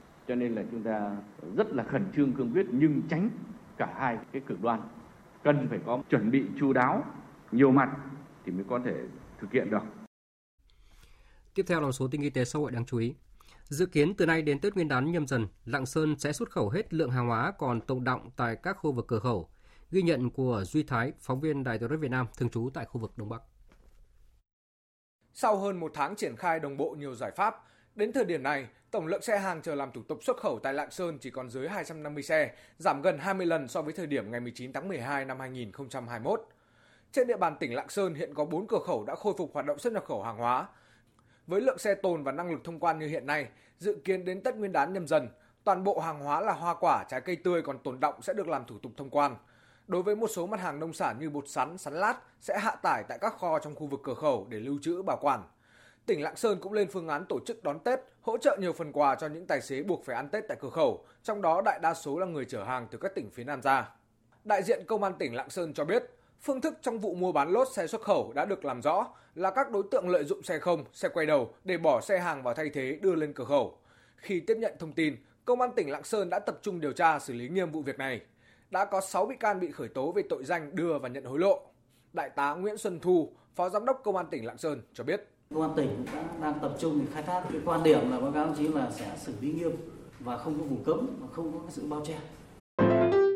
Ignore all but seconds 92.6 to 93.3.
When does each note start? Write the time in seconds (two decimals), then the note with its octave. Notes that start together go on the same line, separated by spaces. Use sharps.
92.79 A2 F3 A3 C4 C5
92.90 E5
93.01 F4
93.12 G4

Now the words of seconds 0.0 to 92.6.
Cho nên là chúng ta rất là khẩn trương, cương quyết, nhưng tránh cả hai cái cực đoan. Cần phải có chuẩn bị chu đáo, nhiều mặt thì mới có thể thực hiện được. Tiếp theo là một số tin kinh tế xã hội đáng chú ý. Dự kiến từ nay đến Tết Nguyên đán nhâm dần, Lạng Sơn sẽ xuất khẩu hết lượng hàng hóa còn tồn động tại các khu vực cửa khẩu. Ghi nhận của Duy Thái, phóng viên Đài truyền hình Việt Nam thường trú tại khu vực Đông Bắc. Sau hơn một tháng triển khai đồng bộ nhiều giải pháp, đến thời điểm này, tổng lượng xe hàng chờ làm thủ tục xuất khẩu tại Lạng Sơn chỉ còn dưới 250 xe, giảm gần 20 lần so với thời điểm ngày 19 tháng 12 năm 2021. Trên địa bàn tỉnh Lạng Sơn hiện có 4 cửa khẩu đã khôi phục hoạt động xuất nhập khẩu hàng hóa, với lượng xe tồn và năng lực thông quan như hiện nay, dự kiến đến Tết Nguyên đán nhâm dần, toàn bộ hàng hóa là hoa quả, trái cây tươi còn tồn động sẽ được làm thủ tục thông quan. Đối với một số mặt hàng nông sản như bột sắn, sắn lát sẽ hạ tải tại các kho trong khu vực cửa khẩu để lưu trữ bảo quản. Tỉnh Lạng Sơn cũng lên phương án tổ chức đón Tết, hỗ trợ nhiều phần quà cho những tài xế buộc phải ăn Tết tại cửa khẩu, trong đó đại đa số là người chở hàng từ các tỉnh phía Nam ra. Đại diện Công an tỉnh Lạng Sơn cho biết, Phương thức trong vụ mua bán lốt xe xuất khẩu đã được làm rõ là các đối tượng lợi dụng xe không, xe quay đầu để bỏ xe hàng vào thay thế đưa lên cửa khẩu. Khi tiếp nhận thông tin, Công an tỉnh Lạng Sơn đã tập trung điều tra xử lý nghiêm vụ việc này. Đã có 6 bị can bị khởi tố về tội danh đưa và nhận hối lộ. Đại tá Nguyễn Xuân Thu, Phó Giám đốc Công an tỉnh Lạng Sơn cho biết. Công an tỉnh đã đang tập trung để khai thác cái quan điểm là báo cáo đồng chí là sẽ xử lý nghiêm và không có vùng cấm và không có cái sự bao che.